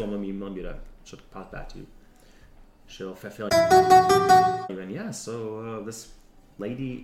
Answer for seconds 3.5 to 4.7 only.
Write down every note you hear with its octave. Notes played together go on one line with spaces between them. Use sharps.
E4
F#4
F#4
G4
F#4